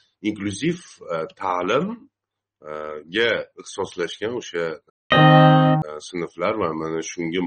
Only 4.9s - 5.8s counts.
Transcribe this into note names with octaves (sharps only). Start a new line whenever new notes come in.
D#3 C4 D#5